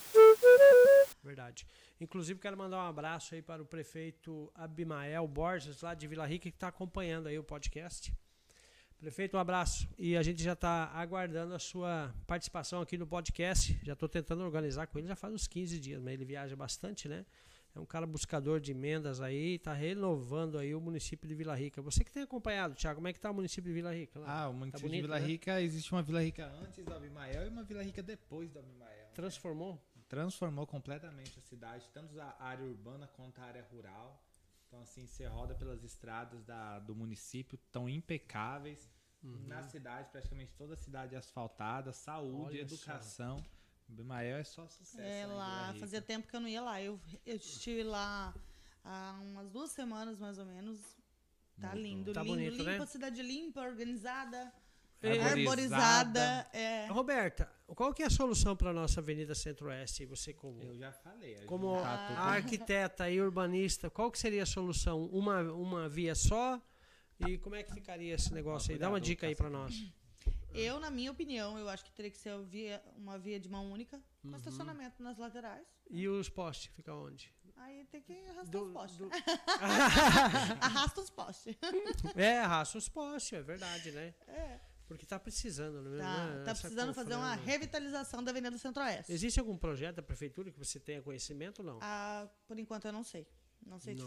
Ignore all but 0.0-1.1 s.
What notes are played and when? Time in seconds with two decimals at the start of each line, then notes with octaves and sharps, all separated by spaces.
0.16 A4
0.44 B4
0.59 C#5
0.72 B4
0.86 C#5